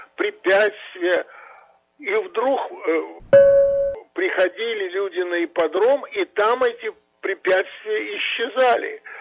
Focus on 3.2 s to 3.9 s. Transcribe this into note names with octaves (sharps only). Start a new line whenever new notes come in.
C#5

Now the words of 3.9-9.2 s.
приходили люди на ипподром, и там эти препятствия исчезали.